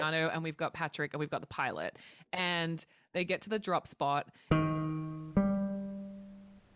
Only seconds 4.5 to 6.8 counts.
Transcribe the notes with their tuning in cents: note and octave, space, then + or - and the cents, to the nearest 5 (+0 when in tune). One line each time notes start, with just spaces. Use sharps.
D#3 +10
G3 +10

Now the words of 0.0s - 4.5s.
Keanu and we've got Patrick and we've got the pilot. And they get to the drop spot.